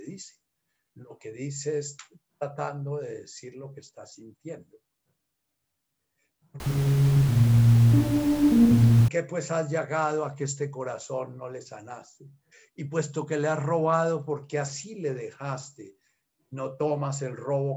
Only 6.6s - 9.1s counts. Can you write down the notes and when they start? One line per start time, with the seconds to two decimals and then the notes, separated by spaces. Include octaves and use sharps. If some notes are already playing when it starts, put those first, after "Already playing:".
6.66 C#3
7.28 A#2
7.93 D4
8.52 A#3
8.71 A#2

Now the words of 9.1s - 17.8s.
qué pues has llegado a que este corazón no le sanaste? Y puesto que le has robado, porque así le dejaste, no tomas el robo